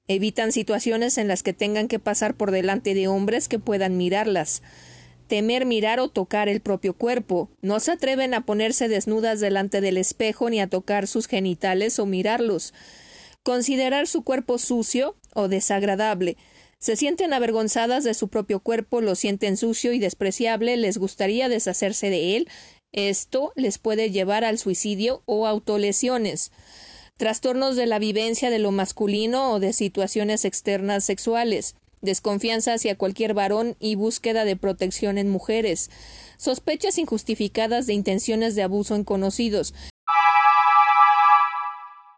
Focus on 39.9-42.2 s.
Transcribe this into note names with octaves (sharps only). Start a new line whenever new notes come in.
G#5 B5 D6 E6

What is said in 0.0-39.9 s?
Evitan situaciones en las que tengan que pasar por delante de hombres que puedan mirarlas temer mirar o tocar el propio cuerpo. No se atreven a ponerse desnudas delante del espejo ni a tocar sus genitales o mirarlos. Considerar su cuerpo sucio o desagradable. Se sienten avergonzadas de su propio cuerpo, lo sienten sucio y despreciable, les gustaría deshacerse de él. Esto les puede llevar al suicidio o autolesiones. Trastornos de la vivencia de lo masculino o de situaciones externas sexuales desconfianza hacia cualquier varón y búsqueda de protección en mujeres, sospechas injustificadas de intenciones de abuso en conocidos,